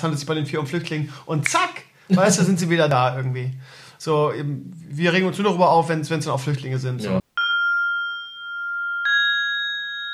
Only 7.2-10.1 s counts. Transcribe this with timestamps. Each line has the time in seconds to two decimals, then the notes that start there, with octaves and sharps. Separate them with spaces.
7.37 F6
9.05 G#6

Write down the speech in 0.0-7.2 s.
handelt sich bei den vier um Flüchtlingen und zack, weißt du, sind sie wieder da irgendwie. So, eben, wir regen uns nur darüber auf, wenn es dann auch Flüchtlinge sind. So, Ja.